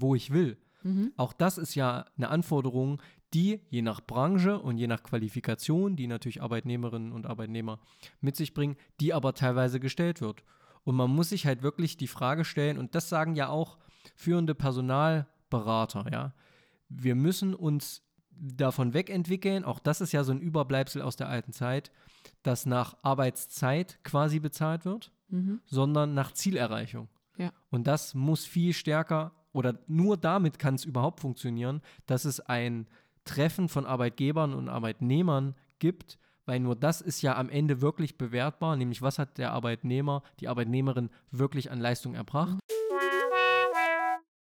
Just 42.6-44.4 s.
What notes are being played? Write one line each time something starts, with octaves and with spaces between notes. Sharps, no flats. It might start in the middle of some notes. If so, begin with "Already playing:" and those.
A4
C#4 F#4
F#4
F#4
B4
F#4
E4 F#5
E5
F#5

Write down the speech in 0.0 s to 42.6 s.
wo ich will. Mhm. Auch das ist ja eine Anforderung, die je nach Branche und je nach Qualifikation, die natürlich Arbeitnehmerinnen und Arbeitnehmer mit sich bringen, die aber teilweise gestellt wird. Und man muss sich halt wirklich die Frage stellen, und das sagen ja auch führende Personalberater, ja. Wir müssen uns davon wegentwickeln, auch das ist ja so ein Überbleibsel aus der alten Zeit, dass nach Arbeitszeit quasi bezahlt wird, mhm. sondern nach Zielerreichung. Ja. Und das muss viel stärker oder nur damit kann es überhaupt funktionieren, dass es ein Treffen von Arbeitgebern und Arbeitnehmern gibt, weil nur das ist ja am Ende wirklich bewertbar, nämlich was hat der Arbeitnehmer, die Arbeitnehmerin wirklich an Leistung erbracht.